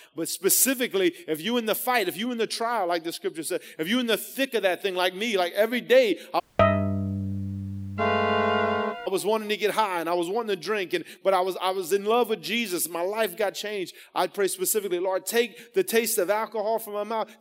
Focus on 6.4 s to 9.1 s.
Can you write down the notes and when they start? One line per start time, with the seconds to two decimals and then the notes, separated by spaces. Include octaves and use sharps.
6.59 G2 D#5 E5
7.98 G#3 A3 B4 F5